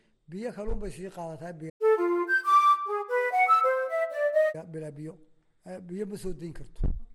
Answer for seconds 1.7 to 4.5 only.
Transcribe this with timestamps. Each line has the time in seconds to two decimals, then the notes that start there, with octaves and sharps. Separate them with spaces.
1.81 A4
1.97 F4
2.28 G6
2.44 D6
2.86 G#4
3.08 B4
3.32 F#5
3.48 E6
3.63 C5
3.89 E5
4.11 D5
4.33 D#5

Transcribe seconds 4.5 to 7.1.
bilaa biyo. Biyo ma soo dayn karto.